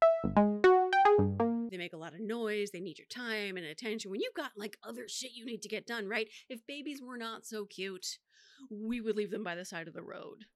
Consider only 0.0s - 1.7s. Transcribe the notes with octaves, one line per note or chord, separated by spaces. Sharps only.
E5
G1
G#3
F#4
G5
G#4
G2
A#3